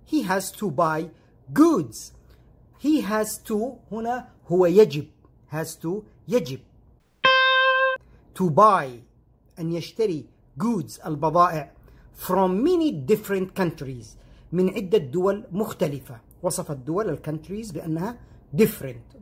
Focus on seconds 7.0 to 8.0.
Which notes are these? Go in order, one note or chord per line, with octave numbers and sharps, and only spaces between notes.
C5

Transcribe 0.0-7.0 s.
he has to buy goods. He has to هنا هو يجب has to يجب.